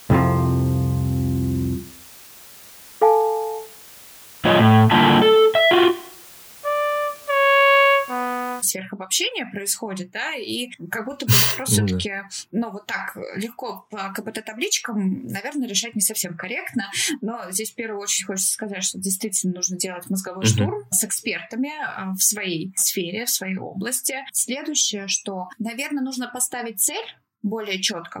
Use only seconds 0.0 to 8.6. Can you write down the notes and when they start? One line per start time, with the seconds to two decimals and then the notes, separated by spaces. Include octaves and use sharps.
0.10 C2 F2 C3 F3
3.02 A4 F5 G#5 A5
4.45 F3 G3 F4 C#5 D#5
4.58 A2
4.91 D3 G3 A#3 E4 F4 A5
5.22 A4
5.55 E5
5.71 F4 F#4
6.65 D5
7.29 C#5
8.10 B3